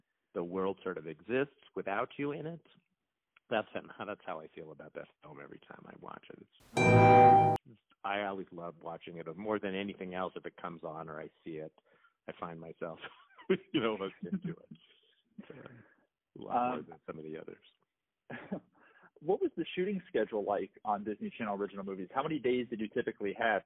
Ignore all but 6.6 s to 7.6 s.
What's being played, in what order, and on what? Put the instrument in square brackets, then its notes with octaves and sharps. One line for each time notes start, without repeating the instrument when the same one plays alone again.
[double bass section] A1 D#3 E3 [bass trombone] B2 [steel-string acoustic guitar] G5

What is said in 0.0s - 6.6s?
the world sort of exists without you in it. That's that's how I feel about that film every time I watch it.